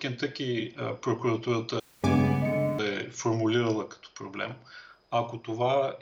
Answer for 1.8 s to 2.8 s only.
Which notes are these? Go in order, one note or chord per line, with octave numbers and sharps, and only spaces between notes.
G2 C#3 G#3 B3 G#5 D6
D3 D#5 C#7